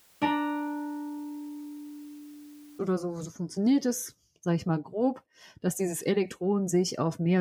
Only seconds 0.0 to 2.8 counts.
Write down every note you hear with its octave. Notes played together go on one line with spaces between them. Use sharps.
D4 A#5